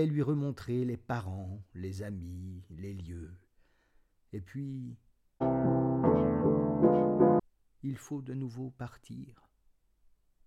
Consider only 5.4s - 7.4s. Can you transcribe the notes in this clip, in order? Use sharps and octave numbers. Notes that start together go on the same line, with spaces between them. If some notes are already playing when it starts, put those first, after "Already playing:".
Already playing: C2 C3 E3
C2 C3 E3
E2 D3 A3
E2 D3 A3
D3 F3 G#3 B3 F4
D3 F3 G#3 B3 F4